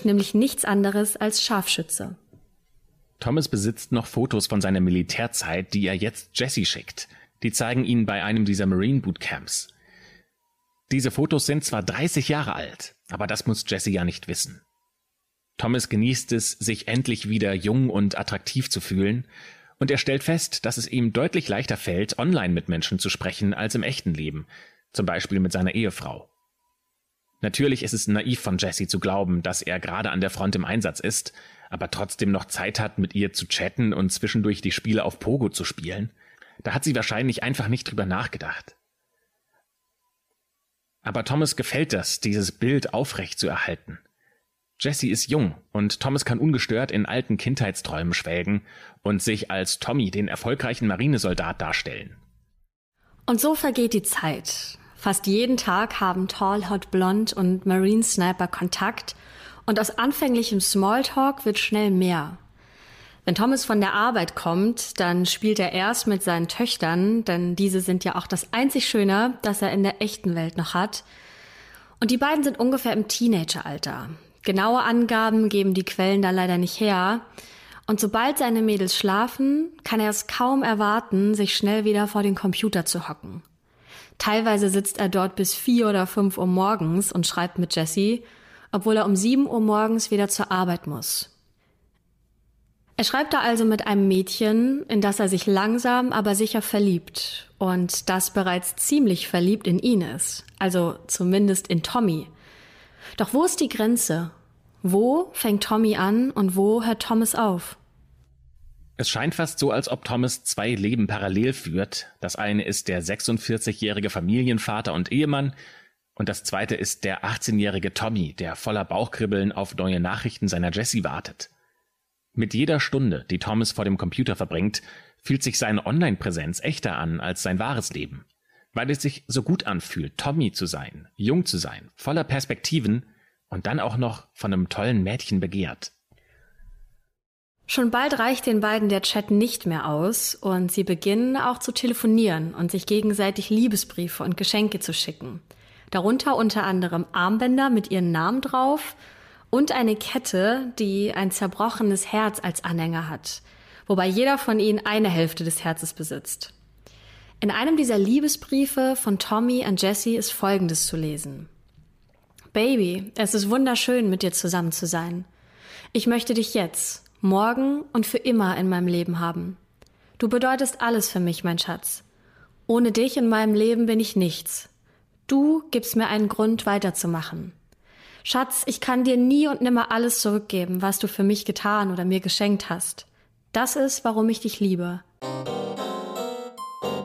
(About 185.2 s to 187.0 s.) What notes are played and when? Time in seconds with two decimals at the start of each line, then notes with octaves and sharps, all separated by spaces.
185.22 C3 D4 D#4
185.46 A#2 D#3 G3 B3
185.77 F#3 G#3 A3 C4 C#4
186.16 A#3 B3 E5
186.58 C6
186.82 D2 G2 G#3 A#3 B3 F5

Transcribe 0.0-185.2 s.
nämlich nichts anderes als Scharfschütze. Thomas besitzt noch Fotos von seiner Militärzeit, die er jetzt Jesse schickt. Die zeigen ihn bei einem dieser Marine Bootcamps. Diese Fotos sind zwar 30 Jahre alt, aber das muss Jesse ja nicht wissen. Thomas genießt es, sich endlich wieder jung und attraktiv zu fühlen, und er stellt fest, dass es ihm deutlich leichter fällt, online mit Menschen zu sprechen als im echten Leben, zum Beispiel mit seiner Ehefrau. Natürlich ist es naiv von Jesse zu glauben, dass er gerade an der Front im Einsatz ist, aber trotzdem noch Zeit hat, mit ihr zu chatten und zwischendurch die Spiele auf Pogo zu spielen. Da hat sie wahrscheinlich einfach nicht drüber nachgedacht. Aber Thomas gefällt das, dieses Bild aufrecht zu erhalten. Jesse ist jung und Thomas kann ungestört in alten Kindheitsträumen schwelgen und sich als Tommy, den erfolgreichen Marinesoldat, darstellen. Und so vergeht die Zeit. Fast jeden Tag haben Tall Hot Blonde und Marine Sniper Kontakt Und aus anfänglichem Smalltalk wird schnell mehr. Wenn Thomas von der Arbeit kommt, dann spielt er erst mit seinen Töchtern, denn diese sind ja auch das einzig Schöne, das er in der echten Welt noch hat. Und die beiden sind ungefähr im Teenageralter. Genaue Angaben geben die Quellen da leider nicht her. Und sobald seine Mädels schlafen, kann er es kaum erwarten, sich schnell wieder vor den Computer zu hocken. Teilweise sitzt er dort bis vier oder fünf Uhr morgens und schreibt mit Jessie, obwohl er um sieben Uhr morgens wieder zur Arbeit muss. Er schreibt da also mit einem Mädchen, in das er sich langsam, aber sicher verliebt und das bereits ziemlich verliebt in ihn ist, also zumindest in Tommy. Doch wo ist die Grenze? Wo fängt Tommy an und wo hört Thomas auf? Es scheint fast so, als ob Thomas zwei Leben parallel führt. Das eine ist der 46-jährige Familienvater und Ehemann und das zweite ist der 18-jährige Tommy, der voller Bauchkribbeln auf neue Nachrichten seiner Jessie wartet. Mit jeder Stunde, die Thomas vor dem Computer verbringt, fühlt sich seine Online-Präsenz echter an als sein wahres Leben. Weil es sich so gut anfühlt, Tommy zu sein, jung zu sein, voller Perspektiven und dann auch noch von einem tollen Mädchen begehrt. Schon bald reicht den beiden der Chat nicht mehr aus und sie beginnen auch zu telefonieren und sich gegenseitig Liebesbriefe und Geschenke zu schicken. Darunter unter anderem Armbänder mit ihren Namen drauf und eine Kette, die ein zerbrochenes Herz als Anhänger hat, wobei jeder von ihnen eine Hälfte des Herzes besitzt. In einem dieser Liebesbriefe von Tommy an Jesse ist Folgendes zu lesen. Baby, es ist wunderschön, mit dir zusammen zu sein. Ich möchte dich jetzt, morgen und für immer in meinem Leben haben. Du bedeutest alles für mich, mein Schatz. Ohne dich in meinem Leben bin ich nichts. Du gibst mir einen Grund weiterzumachen. Schatz, ich kann dir nie und nimmer alles zurückgeben, was du für mich getan oder mir geschenkt hast. Das ist, warum ich dich liebe.